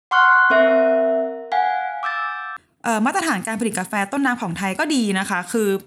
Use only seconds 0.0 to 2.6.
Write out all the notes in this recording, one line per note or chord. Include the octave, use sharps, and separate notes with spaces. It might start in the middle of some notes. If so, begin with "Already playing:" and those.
F#5 C6 C#6 F6 F#6
C4 A#4 E5
F5 F#5 G#5
D6 E6 G6 A6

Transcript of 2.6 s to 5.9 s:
มาตรฐานการผลิตกาแฟต้นน้ำของไทยก็ดีนะคะ คือ